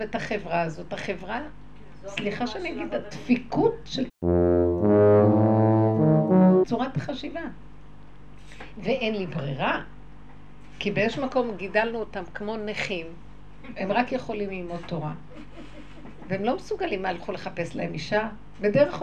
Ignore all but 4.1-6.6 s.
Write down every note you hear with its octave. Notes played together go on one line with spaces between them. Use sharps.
F2
G#2
A2
D#3
F#3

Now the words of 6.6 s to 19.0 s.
צורת החשיבה. ואין לי ברירה. כי באיזשהו מקום גידלנו אותם כמו נכים, הם רק יכולים ללמוד תורה. והם לא מסוגלים, מה, הלכו לחפש להם אישה? בדרך